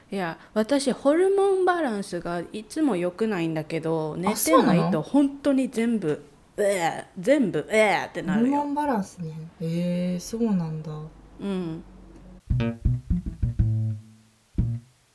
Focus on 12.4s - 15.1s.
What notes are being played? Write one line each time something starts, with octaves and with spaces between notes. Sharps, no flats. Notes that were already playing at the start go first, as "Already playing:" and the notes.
B2
A#2
B2
F3
E3
A#2
A2
A#2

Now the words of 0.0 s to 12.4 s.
いや私ホルモンバランスがいつも良くないんだけど寝てそうないと本当に全部えー、全部えーってなるよ。ホルモンバランスね。へえそうなんだ。うん。